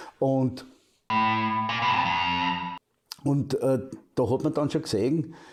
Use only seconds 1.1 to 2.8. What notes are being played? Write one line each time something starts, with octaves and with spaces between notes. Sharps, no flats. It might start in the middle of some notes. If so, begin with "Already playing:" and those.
Already playing: A2
A#2
B2
F2
F2